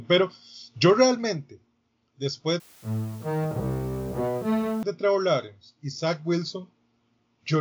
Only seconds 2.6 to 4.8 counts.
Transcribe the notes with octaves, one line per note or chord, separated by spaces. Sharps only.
A2
D#3
C2
B2
A3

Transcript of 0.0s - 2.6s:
pero yo realmente, después